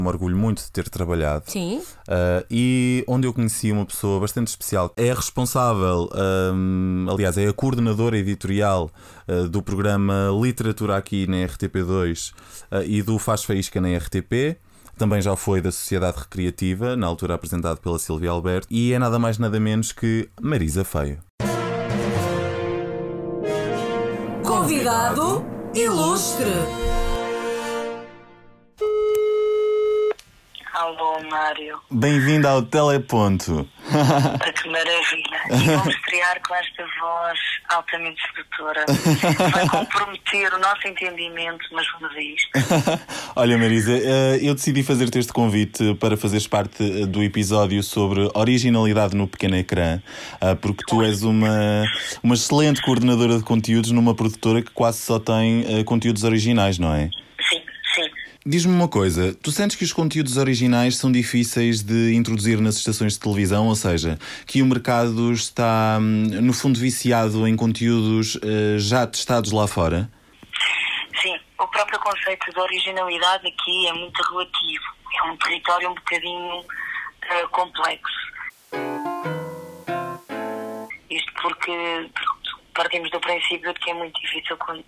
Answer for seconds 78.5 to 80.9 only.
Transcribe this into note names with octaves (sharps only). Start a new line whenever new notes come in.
C3 D4 F#4 G#4 B4
F4
F2 D#3 B4
E2 C3 F4 C5
A2 A3 C4 C#4